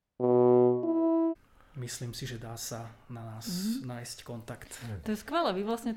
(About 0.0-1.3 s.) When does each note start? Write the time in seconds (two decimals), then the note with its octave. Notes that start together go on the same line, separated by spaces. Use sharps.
0.20 B2
0.84 E4